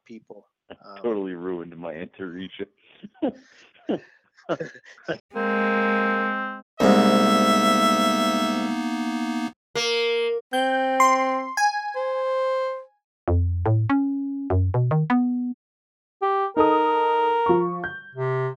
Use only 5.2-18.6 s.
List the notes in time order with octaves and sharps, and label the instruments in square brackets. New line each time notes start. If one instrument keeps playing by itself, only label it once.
[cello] G#3 [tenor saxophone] A#3 [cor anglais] C4
[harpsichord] C2 G#2 [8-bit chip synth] A#3 B3 D#4 [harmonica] E5
[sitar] A#3
[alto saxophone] C4 [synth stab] G6
[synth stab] C6
G#5
[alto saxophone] C5
[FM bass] F2
A2
C#4
F#2
B2
D#3
B3
[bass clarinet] G4
[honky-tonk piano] D#4 A4 D#6 [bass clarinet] A#4
[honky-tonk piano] F3 C#6
G6
[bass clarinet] C3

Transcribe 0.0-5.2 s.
people. Um, totally ruined my Antaresia. I